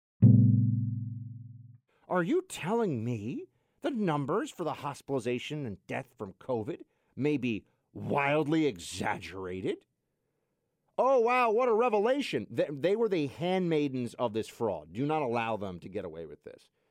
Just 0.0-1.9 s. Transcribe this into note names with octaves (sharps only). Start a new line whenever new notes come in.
A2 C3 G3 B3